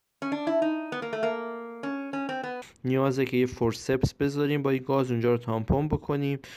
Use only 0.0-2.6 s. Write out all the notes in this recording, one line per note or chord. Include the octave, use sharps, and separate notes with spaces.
C#4
D4
E4
D#4
B3
A#3
A3
A#3
C#4
C#4
C4
B3